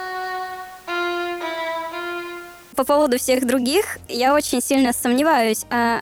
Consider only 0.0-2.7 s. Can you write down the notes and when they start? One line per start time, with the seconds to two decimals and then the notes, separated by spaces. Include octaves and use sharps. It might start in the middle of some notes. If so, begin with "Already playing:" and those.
Already playing: F#4
0.88 F4
1.40 E4
1.92 F4